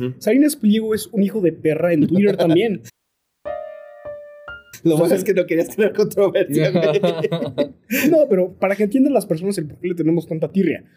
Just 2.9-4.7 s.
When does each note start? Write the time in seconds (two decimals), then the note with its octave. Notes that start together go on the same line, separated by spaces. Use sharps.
3.45 D5 D#5 F5
4.05 D5
4.48 F6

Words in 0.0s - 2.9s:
Salinas Pliego es un hijo de perra en Twitter también.